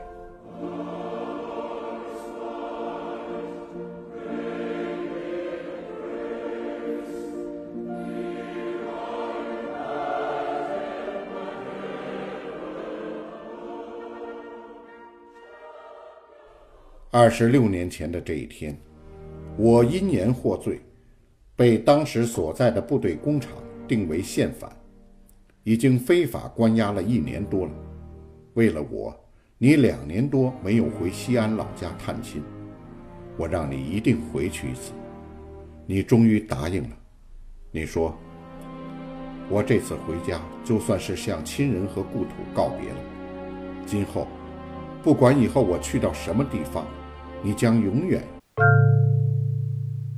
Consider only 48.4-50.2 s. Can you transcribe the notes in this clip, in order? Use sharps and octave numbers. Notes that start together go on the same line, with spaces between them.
A2 C#3 F5 F6 G6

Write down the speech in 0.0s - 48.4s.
二十六年前的这一天，我因言获罪，被当时所在的部队工厂定为宪犯，已经非法关押了一年多了。为了我，你两年多没有回西安老家探亲，我让你一定回去一次，你终于答应了。你说，我这次回家就算是向亲人和故土告别了。今后，不管以后我去到什么地方。你将永远